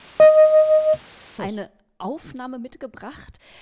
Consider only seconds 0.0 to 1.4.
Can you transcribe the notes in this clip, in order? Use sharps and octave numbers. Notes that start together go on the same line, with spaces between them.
D#5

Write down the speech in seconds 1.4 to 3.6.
mal eine Aufnahme mitgebracht